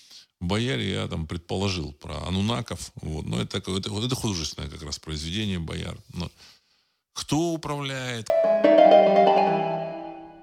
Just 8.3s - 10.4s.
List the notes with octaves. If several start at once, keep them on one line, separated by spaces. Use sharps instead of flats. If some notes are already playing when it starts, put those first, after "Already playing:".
Already playing: D5 E5
G#3
D#4 D5 E5
D#5 F5
G3
D#5 F5
G3
D#5 F5
G3 A5 B5
G#5 A#5
E3